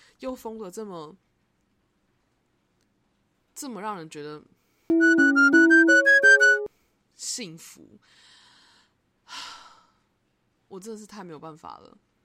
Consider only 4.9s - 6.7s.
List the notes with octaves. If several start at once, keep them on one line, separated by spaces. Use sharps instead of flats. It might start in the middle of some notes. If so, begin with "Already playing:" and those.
Already playing: E4
F#6
C#4 F#6
F6
E4 F#6
G6
C#5 F#6
G#6
G#4 G6
F#6